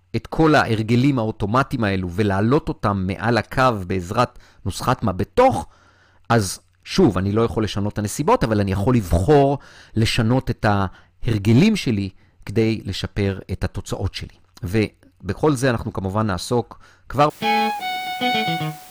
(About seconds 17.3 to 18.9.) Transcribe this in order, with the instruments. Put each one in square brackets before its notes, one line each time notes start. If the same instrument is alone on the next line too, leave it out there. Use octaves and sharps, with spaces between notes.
[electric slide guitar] A3 [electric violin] G#5
[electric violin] F#5
[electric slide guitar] B3 [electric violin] F#5
[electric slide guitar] A3
E3
D#3